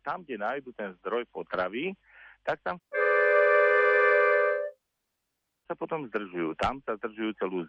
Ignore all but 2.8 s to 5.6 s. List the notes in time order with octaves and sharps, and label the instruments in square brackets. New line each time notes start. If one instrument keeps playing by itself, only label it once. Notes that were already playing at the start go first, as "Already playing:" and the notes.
[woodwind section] G#4 B4 C5 D5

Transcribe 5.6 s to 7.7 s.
sa potom zdržujú. Tam sa zdržujú celú